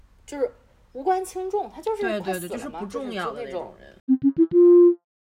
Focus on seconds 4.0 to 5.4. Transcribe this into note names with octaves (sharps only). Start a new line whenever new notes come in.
C4
C#4
E4
F4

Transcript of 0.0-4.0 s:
就是无关轻重，她就是对对对，就是不重要的那种种人。